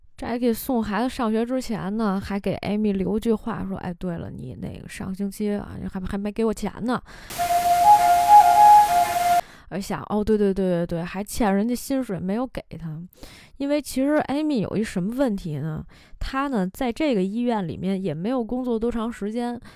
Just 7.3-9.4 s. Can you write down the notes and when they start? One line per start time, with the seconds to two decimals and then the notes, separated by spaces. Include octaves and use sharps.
7.39 F5
7.54 F5
7.69 F5
7.84 G#5
7.99 F5
8.28 G#5
8.41 F5
8.55 G#5
8.88 F5
9.04 F5
9.18 F5